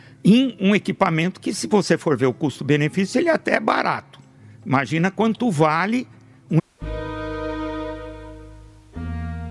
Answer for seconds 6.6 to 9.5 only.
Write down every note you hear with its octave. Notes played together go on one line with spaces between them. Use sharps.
G#1 D#4 A#4 B4
E2 A#3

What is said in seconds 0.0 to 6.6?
em um equipamento que, se você for ver o custo-benefício, ele é até é barato. Imagina quanto vale um